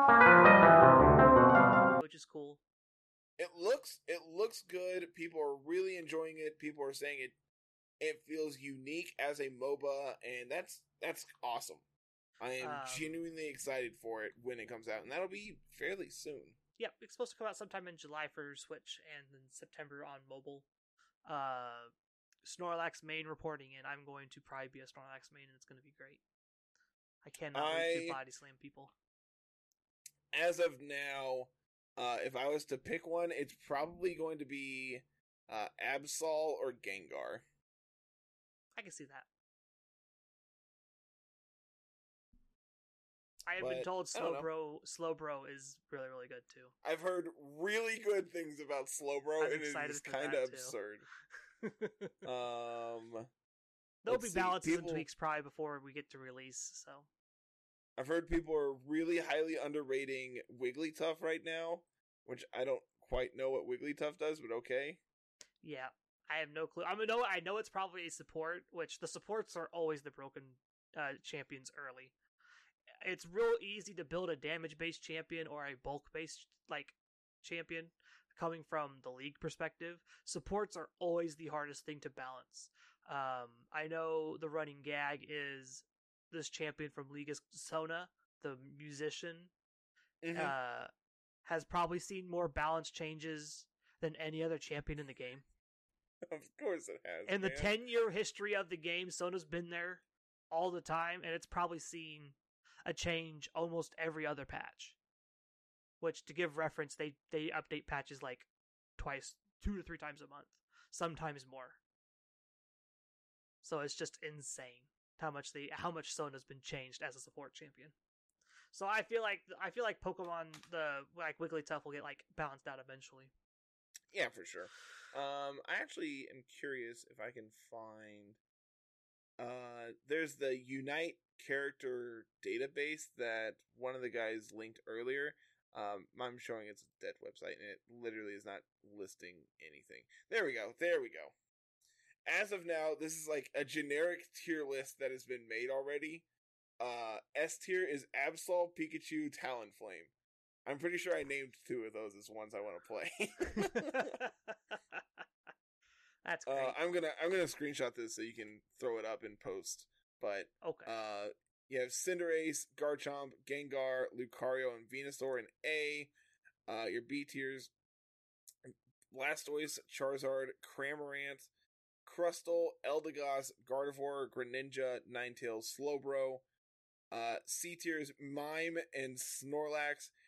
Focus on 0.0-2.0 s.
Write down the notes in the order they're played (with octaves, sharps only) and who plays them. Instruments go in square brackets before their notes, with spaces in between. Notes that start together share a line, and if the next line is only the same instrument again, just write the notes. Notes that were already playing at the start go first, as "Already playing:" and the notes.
Already playing: [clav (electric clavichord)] C#4
A#3
B4
F3
G3 D#5
E3
C3
D2
C4
B2 F#5
F#5
G3 F5
C4 F5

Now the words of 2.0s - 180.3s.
which is cool. It looks it looks good. People are really enjoying it. People are saying it it feels unique as a MOBA, and that's that's awesome. I am Um, genuinely excited for it when it comes out, and that'll be fairly soon. Yep, it's supposed to come out sometime in July for Switch and then September on mobile. Uh, Snorlax main reporting and I'm going to probably be a Snorlax main, and it's going to be great. I cannot wait to body slam people. As of now, uh, if I was to pick one, it's probably going to be uh, Absol or Gengar. I can see that. I have been told I don't know. Slowbro Slowbro is really really good too. I've heard really good things about Slowbro, I'm and it's kind of absurd. Um, There'll be balances people- and tweaks probably before we get to release. So I've heard people are really highly underrating Wigglytuff right now, which I don't quite know what Wigglytuff does, but okay. Yeah, I have no clue. I mean, no, I know it's probably a support, which the supports are always the broken uh, champions early. It's real easy to build a damage based champion or a bulk based like champion coming from the league perspective. Supports are always the hardest thing to balance. Um, I know the running gag is this champion from League Sona, the musician, Mhm. uh, has probably seen more balance changes than any other champion in the game. of course it has. In the 10 year history of the game, Sona's been there all the time, and it's probably seen. a change almost every other patch. Which, to give reference, they they update patches like twice, two to three times a month, sometimes more. So it's just insane how much the how much Sona's been changed as a support champion. So I feel like I feel like Pokemon the like Wigglytuff will get like balanced out eventually. Yeah, for sure. Um, I actually am curious if I can find. Uh, there's the Unite character database that one of the guys linked earlier. Um, I'm showing it's a dead website and it literally is not listing anything. There we go. There we go. As of now, this is like a generic tier list that has been made already. Uh, S tier is Absol, Pikachu, Talonflame. I'm pretty sure I named two of those as ones I want to play. That's great. Uh, I'm gonna I'm gonna screenshot this so you can throw it up in post. But okay. uh, you have Cinderace, Garchomp, Gengar, Lucario, and Venusaur in A. Uh, your B tiers: Blastoise, Charizard, Cramorant, Crustle, Eldegoss, Gardevoir, Greninja, Ninetales, Slowbro. Uh, C tiers: Mime and Snorlax,